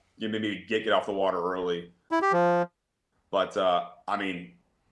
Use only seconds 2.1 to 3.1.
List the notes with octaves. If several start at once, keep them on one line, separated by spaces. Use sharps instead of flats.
E4
G4
F3